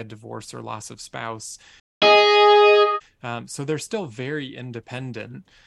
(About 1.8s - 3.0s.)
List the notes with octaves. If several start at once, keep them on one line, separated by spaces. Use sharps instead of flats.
G#4 D#5